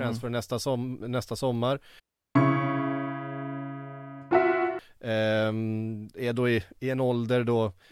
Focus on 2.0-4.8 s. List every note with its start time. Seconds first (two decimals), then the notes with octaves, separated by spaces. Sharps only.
2.35 C#3 E4 C#6
4.31 F4 F#4 E5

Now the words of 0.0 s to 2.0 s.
transfer nästa, som, nästa sommar.